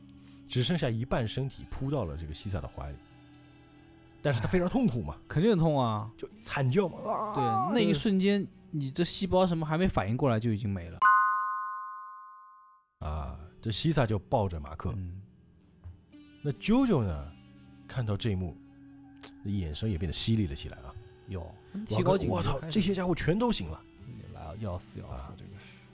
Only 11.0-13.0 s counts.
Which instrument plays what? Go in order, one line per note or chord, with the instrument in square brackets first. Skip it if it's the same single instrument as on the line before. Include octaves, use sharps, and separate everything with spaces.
[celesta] C6 D#6 F#6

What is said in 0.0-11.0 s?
只剩下一半身体扑到了这个西萨的怀里，但是他非常痛苦嘛，肯定很痛啊！就惨叫嘛，对，啊，那一瞬间，你这细胞什么还没反应过来就已经没了。